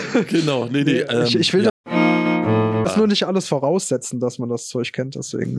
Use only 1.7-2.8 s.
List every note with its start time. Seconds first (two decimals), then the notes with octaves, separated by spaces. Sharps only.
1.88 F3 A#3 D#4
2.43 A2